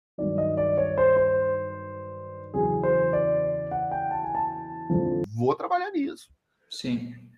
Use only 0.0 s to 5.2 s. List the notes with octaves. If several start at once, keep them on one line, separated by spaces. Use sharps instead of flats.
G2 D#3 F#3 D5
D#5
D5
C#5
C5
C5
E2 C#3 F#3 G#4
C5
D5
F#5
G5
A5
G#5
A5
F2 D3 F3